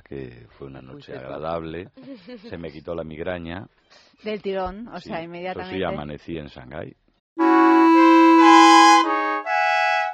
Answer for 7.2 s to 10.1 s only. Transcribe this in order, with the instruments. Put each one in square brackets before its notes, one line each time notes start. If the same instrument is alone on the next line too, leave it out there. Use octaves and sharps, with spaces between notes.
[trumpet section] C#4 F#4 [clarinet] E4
[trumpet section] C5
B4 G#5 C6
D#4 G#4 C#5
E5 F#5 G#5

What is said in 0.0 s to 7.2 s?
que fue una noche agradable. Se me quitó la migraña. Del tirón, o Sí, sea, inmediatamente. sí, amanecí en Shanghái.